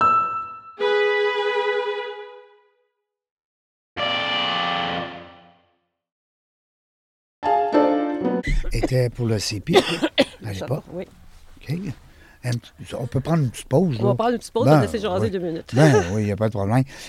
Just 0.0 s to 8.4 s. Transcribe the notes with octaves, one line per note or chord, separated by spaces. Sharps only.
E6
G#4 B4
F2 D5
G#4 F5 G#5 A5
D4 D#4 F4 A4 C5 D5
F#3 B3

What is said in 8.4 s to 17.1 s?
était pour le CP à l'époque. Oui. OK. On peut prendre une petite pause. On là. va prendre une petite pause, Ben, on va laisser jaser oui. deux minutes. Ben oui, il n'y a pas de problème.